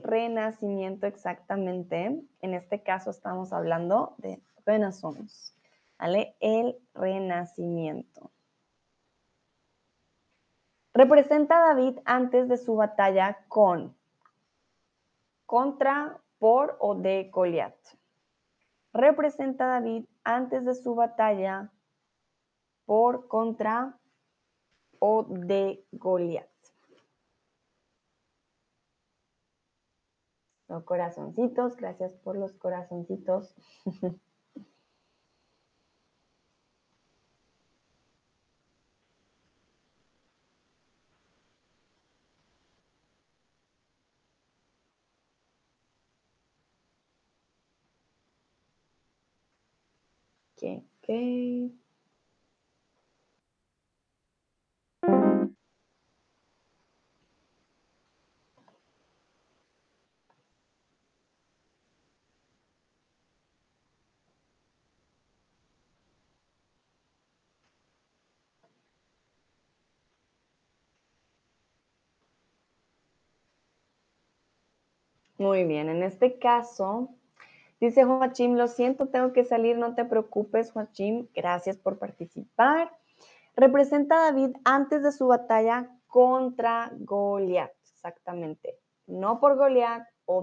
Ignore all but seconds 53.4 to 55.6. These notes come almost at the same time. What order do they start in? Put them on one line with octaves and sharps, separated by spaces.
F4 G3 C4 G#3 D#4